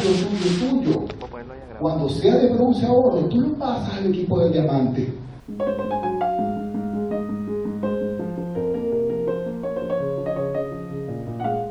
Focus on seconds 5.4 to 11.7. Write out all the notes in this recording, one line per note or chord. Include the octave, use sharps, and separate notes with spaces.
G#2
C#5
G#2 C5
C5
G#2
G#5
F#3 G#5
F#3 F5
G#2
G#2
G#2
G#3
G#2 D#5
G#2
G#3
G#2
G#3 C5
G#2
F3
F3
F2 A#4
A#3 A#4
C3 A#4
F3 A#4
F3 C5
A#3
A#3 C#5
C5
F3
C#5
C#3
F3
D#5
C#3 C#5
C#3 D#5
F3
C#3
A#2
A#2
F#5
G#3 F5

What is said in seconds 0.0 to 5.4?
tuyo, tuyo. Cuando sea de bronce a oro, tú lo pasas al equipo de diamante.